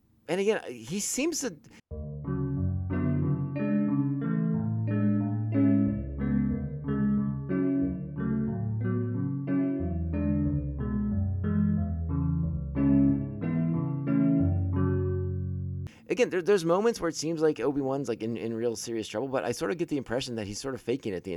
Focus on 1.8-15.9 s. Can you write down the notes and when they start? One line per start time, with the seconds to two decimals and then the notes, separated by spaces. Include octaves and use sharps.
1.91 D2
2.24 C#3 F#3
2.57 F#2
2.90 D3 F#3 B3 E4
3.22 C#3
3.56 G#3 D4
3.88 C#3
4.21 E3 A3
4.54 A2
4.87 G#3 D4
5.20 A2
5.52 G#3 C#4 E4
5.86 C#2
6.18 C#3 G#3 B3
6.51 D2
6.84 C#3 G#3
7.17 C#3
7.49 F#3 C#4 E4
7.82 D2
8.16 C#3 F#3 A3
8.48 A2
8.81 F#3 B3
9.14 C#3
9.47 F#3 C#4 E4
9.80 E2
10.13 D3 G#3 D4
10.45 C#2
10.78 B2 G#3
11.11 F#2
11.44 E3 G#3
11.77 E2
12.09 C#3 E3
12.43 C#2
12.75 C#3 G#3 C#4 E4
13.08 G#2
13.41 E3 B3 E4
13.74 C#3
14.07 E3 A3 C#4 E4
14.39 F#2
14.73 C#3 F#3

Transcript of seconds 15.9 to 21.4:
Again, there, there's moments where it seems like Obi Wan's like in, in real serious trouble, but I sort of get the impression that he's sort of faking it the